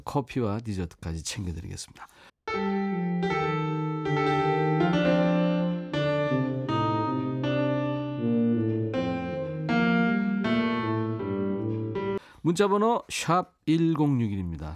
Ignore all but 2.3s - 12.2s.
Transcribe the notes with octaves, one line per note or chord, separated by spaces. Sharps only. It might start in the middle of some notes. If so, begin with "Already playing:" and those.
A4
G3 G4
F3
G4
D#3 A4
D3 G4
A4
G4
D#3
F3 F4
D4
C4
D3 D4
C3
A2 D#4
C3
D4
A#2
A2
F2 C4
D#3
F3 A#3
G3
A#2 A3
A2
G2 G3
A2
G3